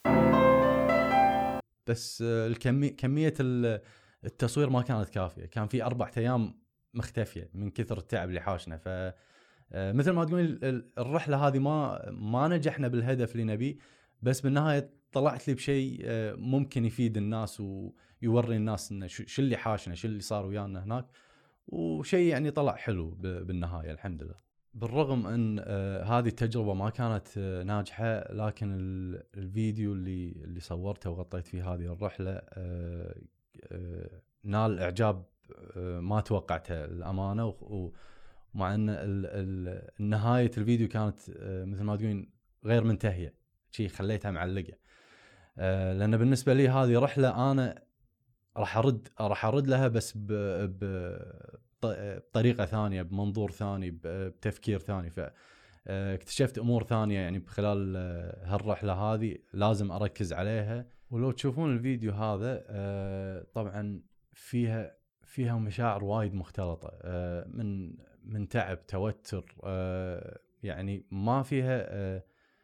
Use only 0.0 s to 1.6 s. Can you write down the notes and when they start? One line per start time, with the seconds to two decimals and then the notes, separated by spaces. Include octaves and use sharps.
0.05 D2 C3 E3 E5
0.33 C5
0.62 D5
0.89 E5
1.11 G5
1.31 G5